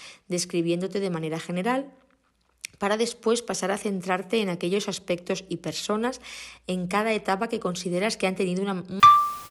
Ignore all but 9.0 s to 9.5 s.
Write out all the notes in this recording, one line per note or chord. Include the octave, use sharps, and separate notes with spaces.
D6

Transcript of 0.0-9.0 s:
describiéndote de manera general, para después pasar a centrarte en aquellos aspectos y personas en cada etapa que consideras que han tenido un